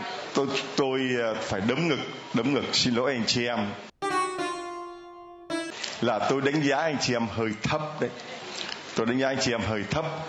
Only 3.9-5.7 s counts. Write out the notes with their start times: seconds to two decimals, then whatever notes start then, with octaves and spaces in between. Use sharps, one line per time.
4.02 G4
4.10 F#4
4.38 F4
5.50 E4